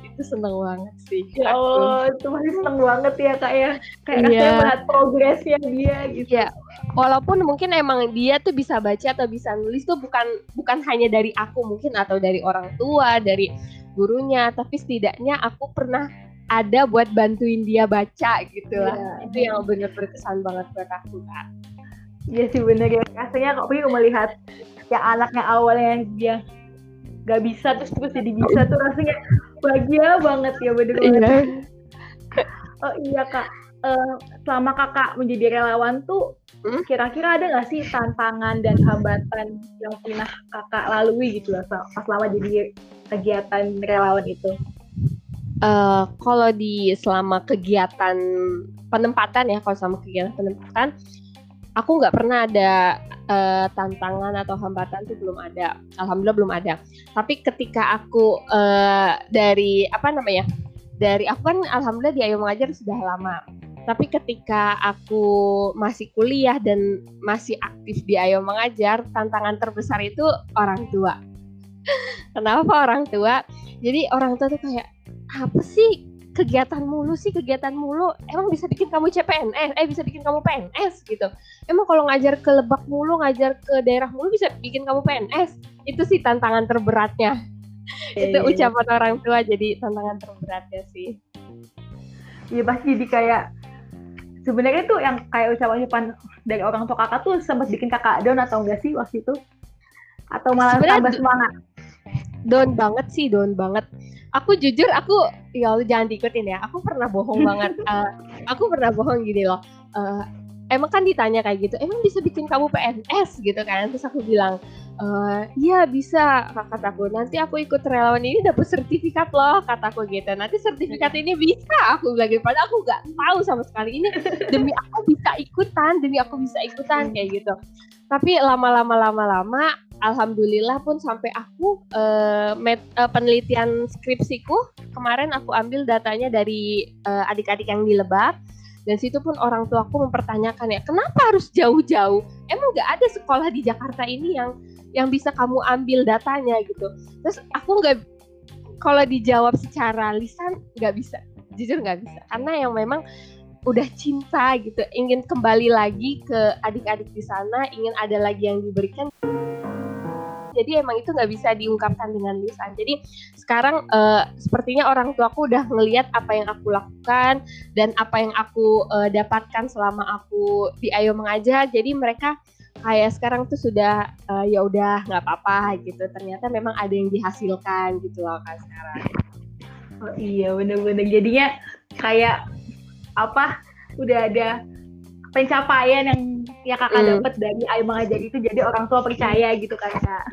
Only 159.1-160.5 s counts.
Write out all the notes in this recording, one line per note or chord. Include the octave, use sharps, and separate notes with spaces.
C#3 A#4
G#1
E3